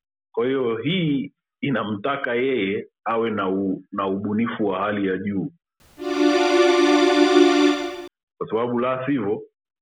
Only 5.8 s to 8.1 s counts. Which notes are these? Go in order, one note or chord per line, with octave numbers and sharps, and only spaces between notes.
D4 F4 F#4 D6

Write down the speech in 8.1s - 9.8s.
Kwa sababu la sivyo